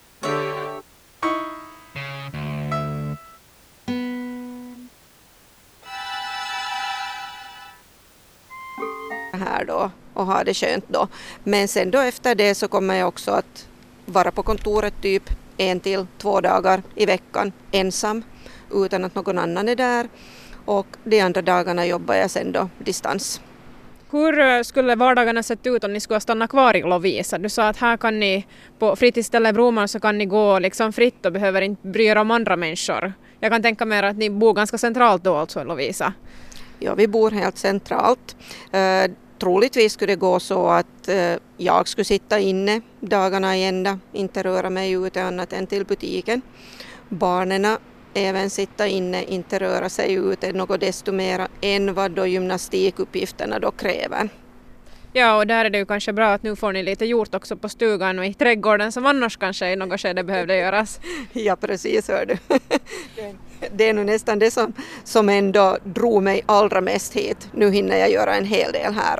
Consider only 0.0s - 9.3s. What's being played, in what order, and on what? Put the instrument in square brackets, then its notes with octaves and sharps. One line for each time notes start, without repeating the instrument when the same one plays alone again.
[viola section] D3 G4 [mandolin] C#5 E5
[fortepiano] D#4 E4 C#6
[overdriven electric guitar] C#3
D2
[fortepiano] E5
[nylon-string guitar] B3
[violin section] G5 G#5 B5 E6 F#6 A6
[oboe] C6
[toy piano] C#4 G4 A4
[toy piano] F5 G5 [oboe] A#5